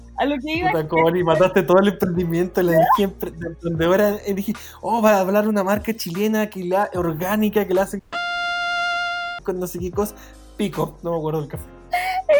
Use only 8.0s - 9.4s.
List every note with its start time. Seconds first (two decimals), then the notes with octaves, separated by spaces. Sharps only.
8.13 F5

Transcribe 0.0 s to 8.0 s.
A lo que iba Puta, mataste todo el emprendimiento, la energía de emprendedora. Y dije, oh, va a hablar una marca chilena que la, orgánica que la hacen